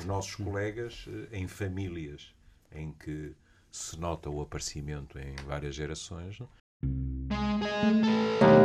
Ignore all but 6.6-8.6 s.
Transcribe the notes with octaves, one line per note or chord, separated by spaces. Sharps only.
C2
G#3
G#4 D#5
A3
A4 B4
D#2 B2 D3 F#3 G#3 A3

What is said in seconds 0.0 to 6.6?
Os nossos colegas, eh, em famílias em que se nota o aparecimento em várias gerações,